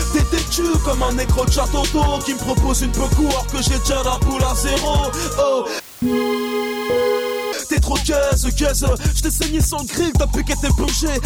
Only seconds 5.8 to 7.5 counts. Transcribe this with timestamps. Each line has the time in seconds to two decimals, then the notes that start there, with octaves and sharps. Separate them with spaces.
6.02 B3 G#4 C6
6.90 B4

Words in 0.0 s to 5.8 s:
têtu comme un négro de d'eau qui me propose une peu court que j'ai déjà la boule à zéro. Oh,